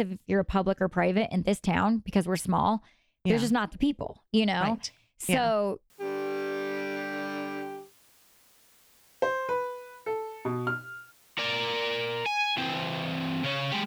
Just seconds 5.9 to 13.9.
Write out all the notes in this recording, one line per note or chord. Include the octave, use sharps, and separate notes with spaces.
D3 G3 G4
C5
B4
A4
B2
F6
A#4 D5
G#5
E3 C4
C#3 C#4
G#3 G4